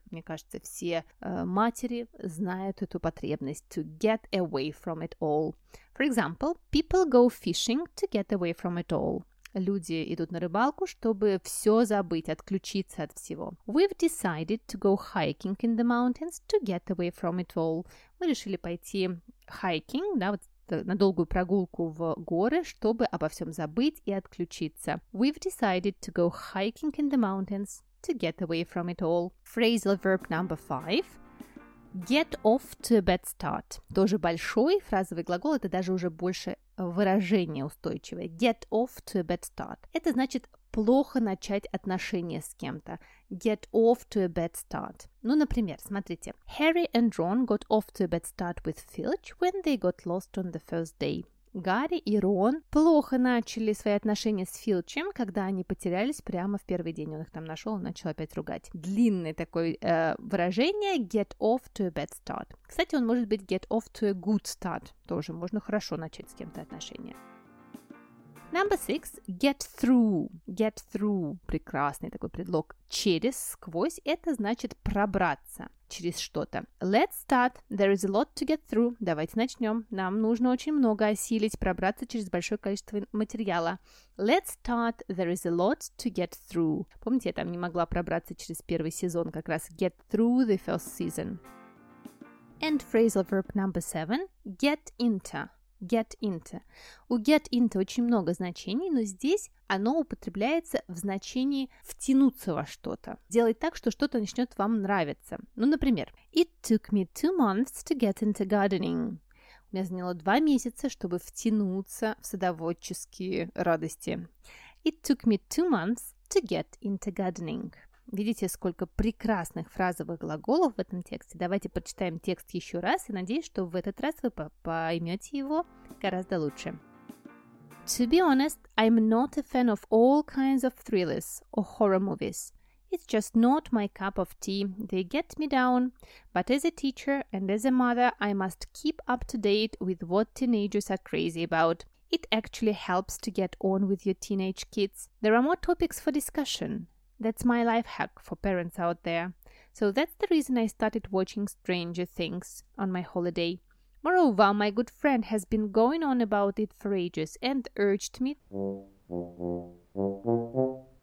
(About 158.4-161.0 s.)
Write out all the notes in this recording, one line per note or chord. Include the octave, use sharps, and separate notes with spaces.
G2
F2
F2
G2
A#2
C3